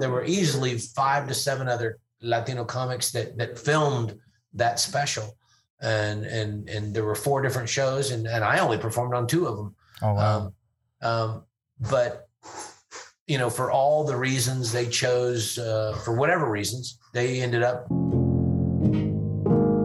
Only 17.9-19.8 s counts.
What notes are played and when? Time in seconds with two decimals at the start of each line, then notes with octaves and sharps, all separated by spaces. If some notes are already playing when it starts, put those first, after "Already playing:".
Already playing: F1 F2 F3 C#4
18.11 F1 F2 F3
18.80 G#1 G#2 D#3
19.46 G#3
19.50 G#1 G#2 D#3 A#3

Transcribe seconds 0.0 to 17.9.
There were easily five to seven other Latino comics that that filmed that special, and and and there were four different shows, and and I only performed on two of them. oh wow. Um, um, but you know, for all the reasons they chose, uh, for whatever reasons, they ended up